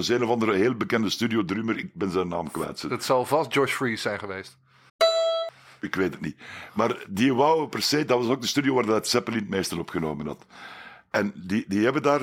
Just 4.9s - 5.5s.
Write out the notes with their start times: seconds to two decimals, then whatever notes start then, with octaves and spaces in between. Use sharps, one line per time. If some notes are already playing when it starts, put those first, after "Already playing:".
5.01 E5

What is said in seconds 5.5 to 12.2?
Ik weet het niet. Maar die wou per se, dat was ook de studio waar dat Zeppelin het meeste opgenomen had. En die, die hebben daar